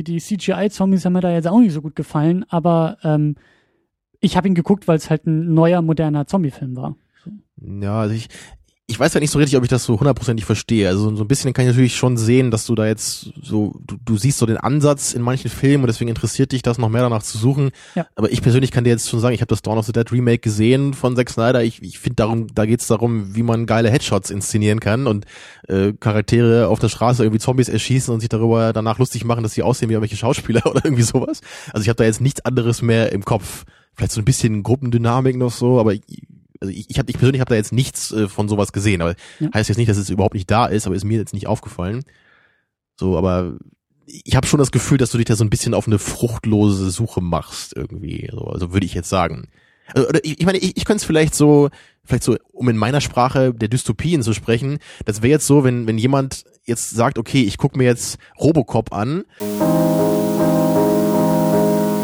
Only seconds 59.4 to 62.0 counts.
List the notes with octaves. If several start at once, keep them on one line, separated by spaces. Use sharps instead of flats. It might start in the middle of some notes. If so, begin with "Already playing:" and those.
Already playing: G#2
E3 C4 D#4
G#2
E3 C4 D#4
G#2
E3 C4 D#4
G#2